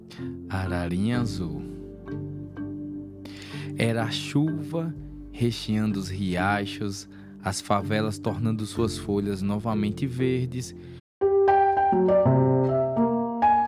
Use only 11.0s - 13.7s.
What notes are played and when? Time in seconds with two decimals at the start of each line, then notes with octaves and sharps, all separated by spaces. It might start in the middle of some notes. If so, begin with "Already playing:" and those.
11.21 G4
11.48 G5
11.77 G5
11.92 F#3
12.08 D5
12.25 C3
12.69 E5
12.96 A#3
13.42 G#5